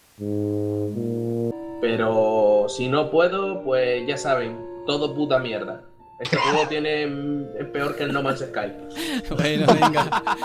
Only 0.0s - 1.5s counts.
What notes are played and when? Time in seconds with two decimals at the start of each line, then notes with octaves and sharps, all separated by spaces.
0.20 G#2
0.96 A#2